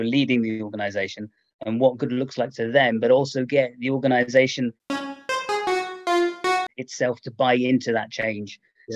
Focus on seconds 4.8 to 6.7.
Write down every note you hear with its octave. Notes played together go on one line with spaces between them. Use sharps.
C#4
C5
G#4
F#4
F4
F#4